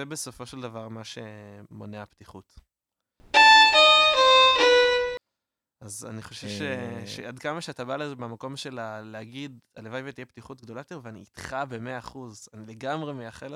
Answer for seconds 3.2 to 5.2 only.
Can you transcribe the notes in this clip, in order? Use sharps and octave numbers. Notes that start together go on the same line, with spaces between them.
A5
D#5
C5
B4